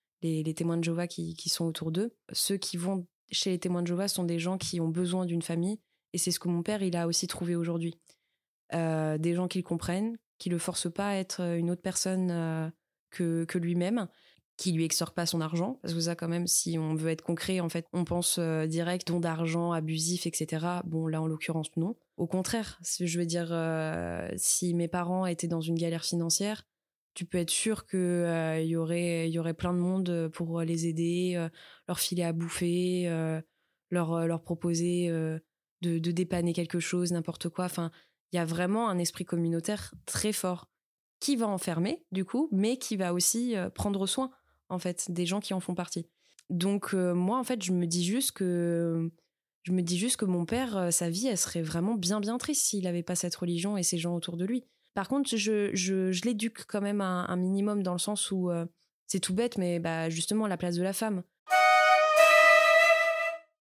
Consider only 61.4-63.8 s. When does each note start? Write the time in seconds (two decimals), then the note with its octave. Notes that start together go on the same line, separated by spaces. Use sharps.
61.51 D#5 F#5
62.17 E5